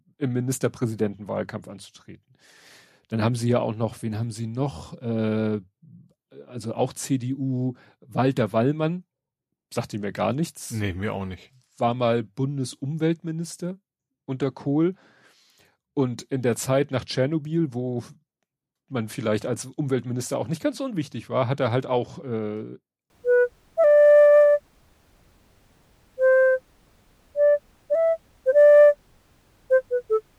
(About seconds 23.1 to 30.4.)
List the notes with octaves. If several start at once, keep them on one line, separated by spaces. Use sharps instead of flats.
B4
E5
D5
C5
D5
D5
E5
C5
D5
C5
B4
A4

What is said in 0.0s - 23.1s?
äh, im Ministerpräsidentenwahlkampf anzutreten. Dann haben sie ja auch noch, wen haben sie noch? Äh, also auch CDU, Walter Wallmann, sagte mir gar nichts. Nee, mir auch nicht. War mal Bundesumweltminister unter Kohl. Und in der Zeit nach Tschernobyl, wo man vielleicht als Umweltminister auch nicht ganz unwichtig war, hat er halt auch äh,